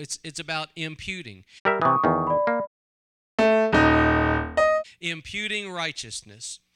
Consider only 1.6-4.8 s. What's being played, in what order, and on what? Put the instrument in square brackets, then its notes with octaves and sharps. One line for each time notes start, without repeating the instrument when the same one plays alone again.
[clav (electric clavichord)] G3 A#4 E5
[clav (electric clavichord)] C3 E3 [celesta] C#6 D#6
[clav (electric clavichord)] E2 D#3
[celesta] D5 B5
[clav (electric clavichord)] A#3
[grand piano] A3
D#1 D#4
D#5